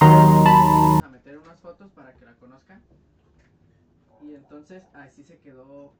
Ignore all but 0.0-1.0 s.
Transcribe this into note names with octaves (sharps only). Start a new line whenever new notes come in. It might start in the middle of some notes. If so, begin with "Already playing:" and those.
D#2 D#3 F#3 A#5 C6
A5 B5